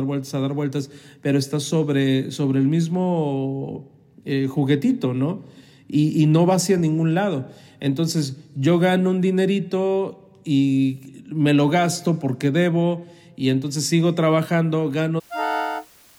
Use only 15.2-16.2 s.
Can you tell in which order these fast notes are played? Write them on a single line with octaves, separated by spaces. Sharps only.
F5 D#4 A4 F#5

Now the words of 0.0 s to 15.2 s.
vueltas, a dar vueltas, pero está sobre, sobre el mismo eh, juguetito, ¿no? Y, y no va hacia ningún lado. Entonces yo gano un dinerito y me lo gasto porque debo y entonces sigo trabajando, gano